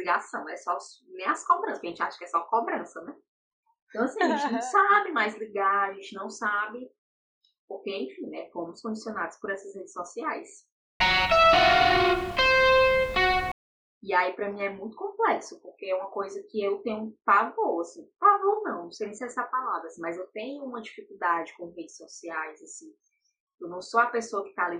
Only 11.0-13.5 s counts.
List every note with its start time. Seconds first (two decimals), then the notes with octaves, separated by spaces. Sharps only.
11.01 F#5 A#5
11.32 E5
11.54 F4 F#4
12.39 C5
13.17 F#4